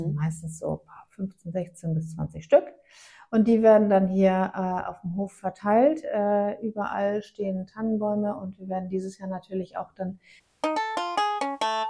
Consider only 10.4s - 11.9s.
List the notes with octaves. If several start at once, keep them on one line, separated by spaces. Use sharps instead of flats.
D#4
A4
F4
G#4
C#4
A3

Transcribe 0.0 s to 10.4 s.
sind meistens so 15, 16 bis 20 Stück. Und die werden dann hier äh, auf dem Hof verteilt. Äh, überall stehen Tannenbäume und wir werden dieses Jahr natürlich auch dann